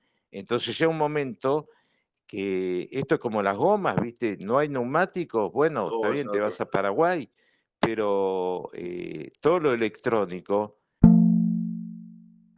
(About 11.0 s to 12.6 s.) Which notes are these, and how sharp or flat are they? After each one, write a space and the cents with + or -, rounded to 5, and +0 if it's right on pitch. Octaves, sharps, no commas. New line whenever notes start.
F3 +0 A3 +30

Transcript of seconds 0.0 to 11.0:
Entonces llega un momento que esto es como las gomas, viste, no hay neumáticos, bueno, está bien, te vas a Paraguay, pero eh, todo lo electrónico